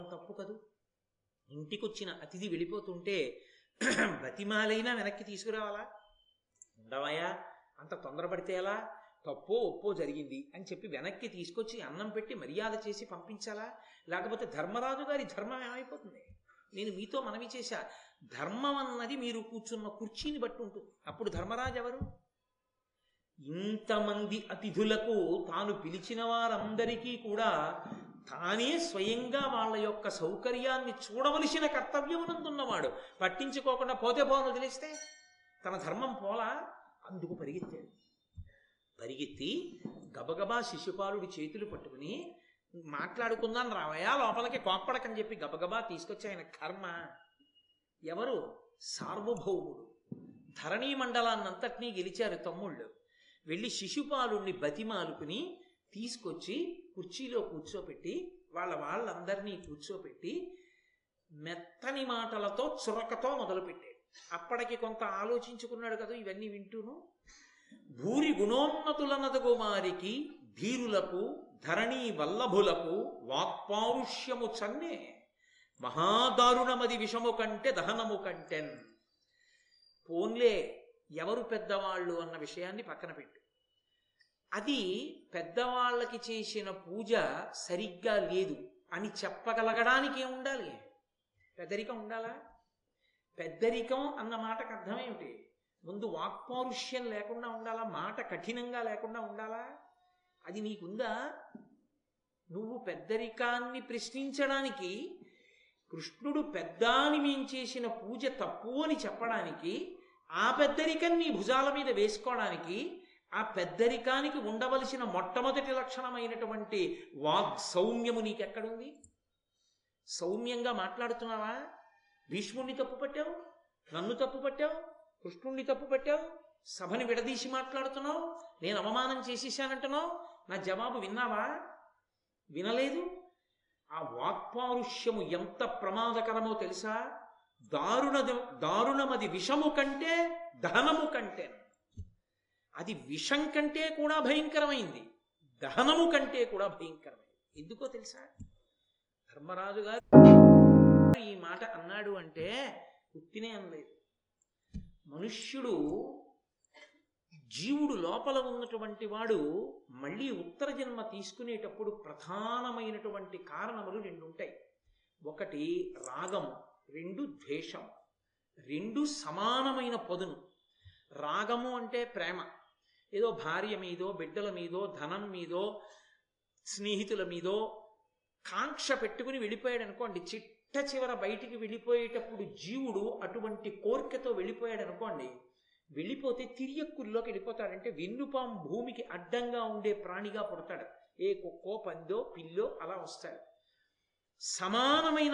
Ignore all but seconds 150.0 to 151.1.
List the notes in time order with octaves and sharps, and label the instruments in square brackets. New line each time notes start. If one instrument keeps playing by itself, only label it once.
[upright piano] F#2 D#3 G#3 C4 D#5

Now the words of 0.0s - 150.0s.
తప్పు కదూ? ఇంటికొచ్చిన అతిథి వెళ్ళిపోతుంటే బతిమాలైనా వెనక్కి తీసుకురావాలా? ఉండవయా అంత తొందరపడితే ఎలా? తప్పో ఒప్పో జరిగింది అని చెప్పి వెనక్కి తీసుకొచ్చి అన్నం పెట్టి మర్యాద చేసి పంపించాలా? లేకపోతే ధర్మరాజు గారి ధర్మం ఏమైపోతుంది? నేను మీతో మనవి చేశా. ధర్మం అన్నది మీరు కూర్చున్న కుర్చీని బట్టి ఉంటుంది. అప్పుడు ధర్మరాజు ఎవరు? ఇంతమంది అతిథులకు తాను పిలిచిన వారందరికీ కూడా తానే స్వయంగా వాళ్ళ యొక్క సౌకర్యాన్ని చూడవలసిన కర్తవ్యమునందున్నవాడు. పట్టించుకోకుండా పోతే పోను వదిలేస్తే తన ధర్మం పోలా? అందుకు పరిగెత్తాడు. పరిగెత్తి గబగబా శిశుపాలుడి చేతులు పట్టుకుని మాట్లాడుకుందాం రావయ్యా లోపలికి కోప్పడకని చెప్పి గబగబా తీసుకొచ్చి ఆయన కర్మ. ఎవరు? సార్వభౌముడు. ధరణీ మండలాన్నంతటినీ గెలిచారు తమ్ముళ్ళు. వెళ్ళి శిశుపాలుణ్ణి బతిమాలుకుని తీసుకొచ్చి కుర్చీలో కూర్చోపెట్టి వాళ్ళ వాళ్ళందరినీ కూర్చోపెట్టి మెత్తని మాటలతో చురకతో మొదలుపెట్టాడు. అప్పటికి కొంత ఆలోచించుకున్నాడు కదా ఇవన్నీ వింటూను. భూరి గుణోన్నతులనదగు వారికి ధీరులకు ధరణీ వల్లభులకు వాక్పారుష్యము చన్నే. మహాదారుణమది విషము కంటే దహనము కంటెన్. పోన్లే ఎవరు పెద్దవాళ్ళు అన్న విషయాన్ని పక్కన పెట్టు. అది పెద్దవాళ్ళకి చేసిన పూజ సరిగ్గా లేదు అని చెప్పగలగడానికి ఏముండాలి పెద్దరికం ఉండాలా? పెద్దరికం అన్న మాటకు అర్థమేమిటి ముందు వాక్పారుష్యం లేకుండా ఉండాలా? మాట కఠినంగా లేకుండా ఉండాలా? అది నీకుందా? నువ్వు పెద్దరికాన్ని ప్రశ్నించడానికి కృష్ణుడు పెద్ద అని మేం చేసిన పూజ తప్పు అని చెప్పడానికి ఆ పెద్దరికం నీ భుజాల మీద వేసుకోవడానికి ఆ పెద్దరికానికి ఉండవలసిన మొట్టమొదటి లక్షణమైనటువంటి వాగ్ సౌమ్యము నీకెక్కడుంది? సౌమ్యంగా మాట్లాడుతున్నావా? భీష్ముణ్ణి తప్పు పట్టావు? నన్ను తప్పు పట్టావు? కృష్ణుణ్ణి తప్పు పెట్టావు? సభని విడదీసి మాట్లాడుతున్నావు? నేను అవమానం చేసేసానంటున్నావు నా జవాబు విన్నావా? వినలేదు? ఆ వాక్పారుష్యము ఎంత ప్రమాదకరమో తెలుసా? దారుణ దారుణమది విషము కంటే దహనము కంటే. అది విషం కంటే కూడా భయంకరమైంది. దహనము కంటే కూడా భయంకరమైంది. ఎందుకో తెలుసా? ధర్మరాజు గారు